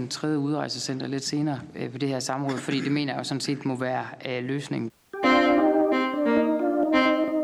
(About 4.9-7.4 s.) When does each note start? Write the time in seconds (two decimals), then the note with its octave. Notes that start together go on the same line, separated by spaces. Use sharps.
5.13 G4
5.23 C4 D4 F4
5.57 D#4 G4
5.92 C4
6.14 D4
6.26 A#3
6.36 D#4
6.59 D4 F4
6.83 D#4
6.93 C4
7.05 D#4
7.28 D#4